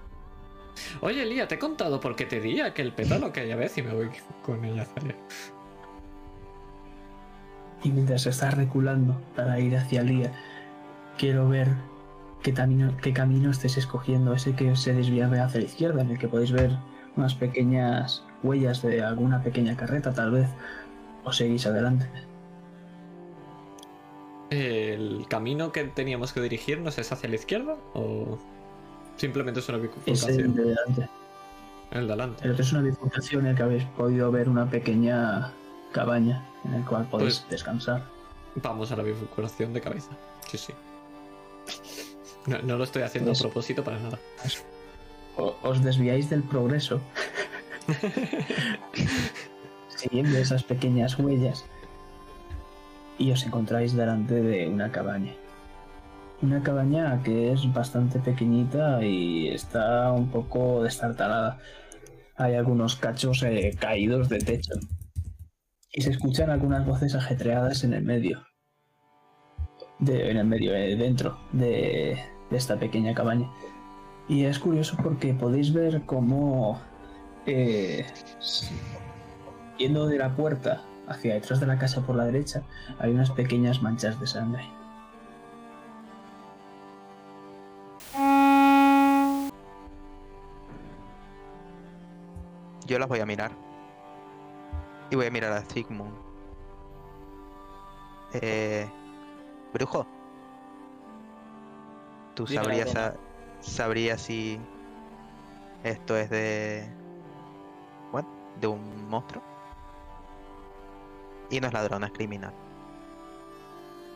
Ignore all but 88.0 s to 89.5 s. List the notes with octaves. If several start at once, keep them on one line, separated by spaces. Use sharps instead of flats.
C#4